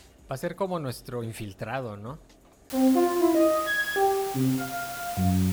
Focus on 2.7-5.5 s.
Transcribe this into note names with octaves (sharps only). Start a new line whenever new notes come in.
C4
F4
E4
D#5
G#6
G4
C3
F5
F#2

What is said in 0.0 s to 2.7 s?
va a ser como nuestro infiltrado, ¿no?